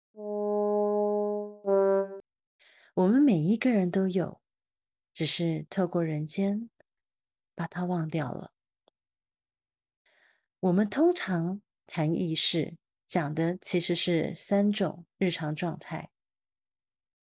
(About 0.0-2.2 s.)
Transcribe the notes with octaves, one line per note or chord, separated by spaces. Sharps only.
G#3
G3